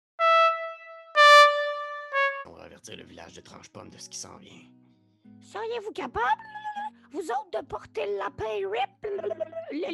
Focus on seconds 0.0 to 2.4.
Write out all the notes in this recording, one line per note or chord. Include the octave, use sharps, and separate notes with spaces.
E5
D5
C#5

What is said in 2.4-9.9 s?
on veut avertir le village de Tranche-Pomme de ce qui s'en vient. Seriez-vous capable, vous autres, de porter le lapin rip, le